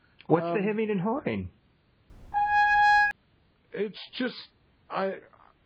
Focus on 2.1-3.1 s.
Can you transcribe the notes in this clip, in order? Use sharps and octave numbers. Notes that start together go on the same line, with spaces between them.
G#5